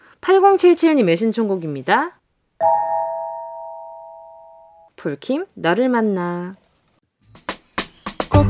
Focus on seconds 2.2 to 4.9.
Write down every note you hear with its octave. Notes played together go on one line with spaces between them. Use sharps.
E5 G#5 A#5